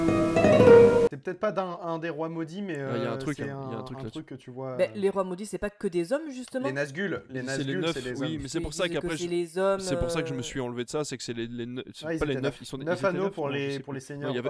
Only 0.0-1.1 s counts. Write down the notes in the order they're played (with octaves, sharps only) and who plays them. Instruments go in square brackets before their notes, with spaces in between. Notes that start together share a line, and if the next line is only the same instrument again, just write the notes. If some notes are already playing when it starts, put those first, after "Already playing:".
Already playing: [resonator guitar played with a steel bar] E3
[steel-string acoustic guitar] D#5
E5
D#5
C#5
B4
A#4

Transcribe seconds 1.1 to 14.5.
C'est peut-être pas d'un un des rois maudits, mais il y a un euh, truc, hein, il y a un truc là-dessus. que tu vois. Ben, euh, les rois maudits, c'est pas que des hommes, justement Les Nazgûl, les C'est Nazgûl, c'est les oui, mais c'est pour ça qu'après, c'est je- les hommes, c'est pour ça que je euh, me suis enlevé de ça, c'est que c'est les, les Ah, pas les étaient neufs, neufs. ils sont Neuf ils étaient anneaux neufs, pour les pour les seigneurs il y avait-